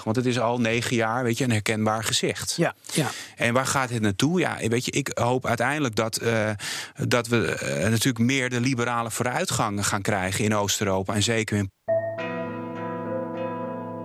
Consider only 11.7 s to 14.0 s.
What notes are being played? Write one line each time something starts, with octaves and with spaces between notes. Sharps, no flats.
A2 E5
F3 B3 E4
A2
F3 B3 E4
A2 C5
F3 B3 E4
A2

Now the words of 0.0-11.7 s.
Want het is al negen jaar weet je, een herkenbaar gezicht. Ja, ja. En waar gaat het naartoe? Ja, weet je, ik hoop uiteindelijk dat, uh, dat we uh, natuurlijk meer de liberale vooruitgang gaan krijgen in Oost-Europa en zeker in